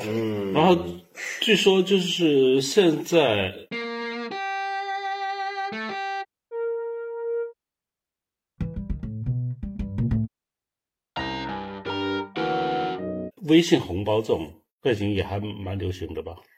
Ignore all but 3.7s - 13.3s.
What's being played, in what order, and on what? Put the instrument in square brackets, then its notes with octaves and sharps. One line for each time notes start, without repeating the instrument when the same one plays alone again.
[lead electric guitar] A#3
G4
A3
G4
[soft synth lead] A#4
[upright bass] E3
G3
D#3
A2
B2
G3
G2
A#2
A2
[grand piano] C2 A#6 [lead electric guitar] C#4 A#5
[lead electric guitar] G2 [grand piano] G#5
[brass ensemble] G2 [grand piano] G3 [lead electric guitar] A#4 A#5
[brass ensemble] D2 B4 F#5 [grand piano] E3 A#3 [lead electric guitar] F#4 A#4
[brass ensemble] B1 F#2 [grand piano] D#5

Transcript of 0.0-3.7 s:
嗯，然后据说就是现在